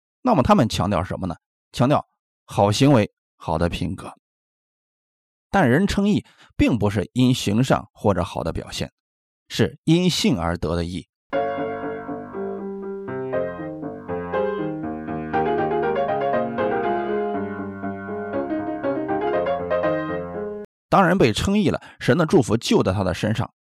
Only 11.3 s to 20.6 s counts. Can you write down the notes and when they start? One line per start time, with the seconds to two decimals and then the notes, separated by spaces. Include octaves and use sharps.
11.33 G1 C#5 F5
11.58 G1
11.83 G1
12.08 G1
12.33 G3
12.58 G3
12.82 G3
13.08 C3
13.33 F2 C5 D#5
13.58 D#3
13.82 G1
14.08 F2
14.33 G3 G#4 C5
14.58 D#3
14.83 D#2
15.07 D#2
15.33 D#2 G4 A#4
15.45 F4 G#4
15.58 D#2 D#4 G4
15.71 F4 G#4
15.83 G#3 G4 A#4
15.95 C#5 F5
16.08 C#3 D#5 G5
16.21 C#5 F5
16.33 A#2 C5 D#5
16.58 C2 G#4 C5
16.71 G4 A#4
16.83 G#3 F4 G#4
17.08 G#3
17.34 G2
17.58 G2
17.83 G2
18.08 G#3
18.33 C#2 C#4 F4
18.50 D#4
18.58 C#2
18.67 D#4
18.83 C3 C#4
18.95 D#4
19.08 C#2 D#4 G4
19.21 F4 G#4
19.27 F5
19.33 F2 C5 D#5
19.46 C#5 F5
19.59 F2
19.71 C5 D#5
19.83 D#3 C5 D#5
20.08 F2
20.34 G#3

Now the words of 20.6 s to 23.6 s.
当人被称义了，神的祝福就在他的身上。